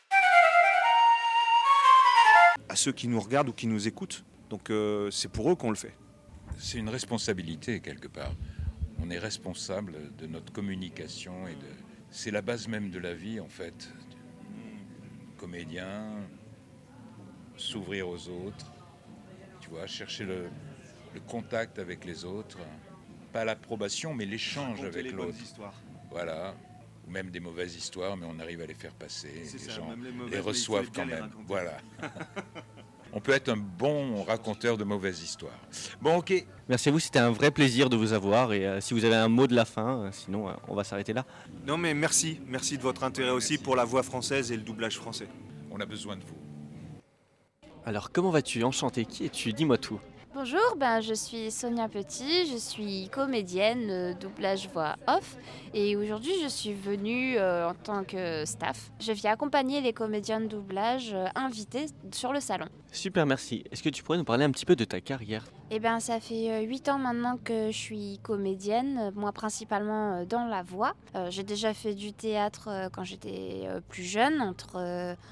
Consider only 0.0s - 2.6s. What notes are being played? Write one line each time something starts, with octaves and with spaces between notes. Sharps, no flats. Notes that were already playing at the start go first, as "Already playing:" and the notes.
G5
F#5
F5
E5
F5
G5
F#5
A#5
C#6
C6
B5
A#5
A5
F5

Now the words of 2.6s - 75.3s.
à ceux qui nous regardent ou qui nous écoutent. Donc euh, c'est pour eux qu'on le fait. C'est une responsabilité quelque part. On est responsable de notre communication et de. C'est la base même de la vie en fait. Comédien, s'ouvrir aux autres, tu vois, chercher le, le contact avec les autres, pas l'approbation mais l'échange avec l'autre. Voilà, ou même des mauvaises histoires, mais on arrive à les faire passer. Les ça, gens les reçoivent quand même. Voilà. on peut être un bon raconteur de mauvaises histoires. Bon, ok. Merci à vous, c'était un vrai plaisir de vous avoir. Et euh, si vous avez un mot de la fin, euh, sinon euh, on va s'arrêter là. Non mais merci, merci de votre intérêt aussi pour la voix française et le doublage français. On a besoin de vous. Alors comment vas-tu? Enchanté, qui es-tu? Dis-moi tout. Bonjour, ben, je suis Sonia Petit, je suis comédienne, doublage voix off et aujourd'hui je suis venue euh, en tant que staff. Je viens accompagner les comédiens de doublage euh, invités sur le salon. Super, merci. Est-ce que tu pourrais nous parler un petit peu de ta carrière Eh ben, ça fait 8 ans maintenant que je suis comédienne, euh, moi principalement euh, dans la voix. Euh, J'ai déjà fait du théâtre euh, quand j'étais euh, plus jeune, entre euh,